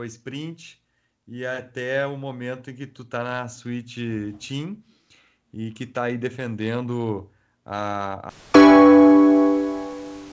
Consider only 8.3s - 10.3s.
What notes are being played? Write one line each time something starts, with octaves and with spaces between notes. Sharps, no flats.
D4 G4 B4 E5 G#5 C#6